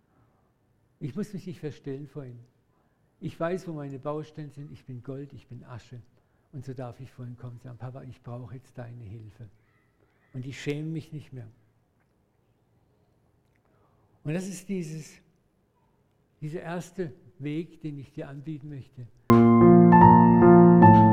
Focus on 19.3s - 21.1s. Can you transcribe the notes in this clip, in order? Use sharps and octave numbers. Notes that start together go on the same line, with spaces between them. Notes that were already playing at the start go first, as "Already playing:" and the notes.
Already playing: A#2 C6
F3
A5
A#2 A#5
F3
A2 A5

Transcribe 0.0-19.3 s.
Ich muss mich nicht verstellen vor ihm. Ich weiß, wo meine Baustellen sind. Ich bin Gold, ich bin Asche. Und so darf ich vorhin kommen und sagen, Papa, ich brauche jetzt deine Hilfe. Und ich schäme mich nicht mehr. Und das ist dieses, dieser erste Weg, den ich dir anbieten möchte.